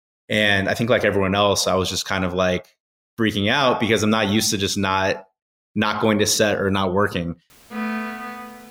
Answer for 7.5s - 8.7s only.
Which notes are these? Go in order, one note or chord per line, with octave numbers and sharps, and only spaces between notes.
A3 B3